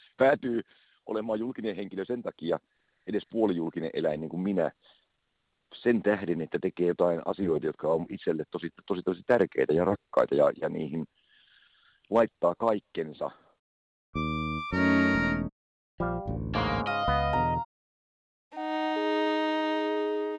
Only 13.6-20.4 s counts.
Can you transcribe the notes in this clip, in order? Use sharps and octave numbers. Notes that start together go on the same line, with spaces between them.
D#2 D6
F#2 A3 C#4 D#4 A#4
E1
A#1 F3 G3 F5
D1 A1 D2
G#2 C#3 G#3 A#3
D#5 F5
C#2 B3
E2 B2 D3 A#5
D#4 F#5
G#4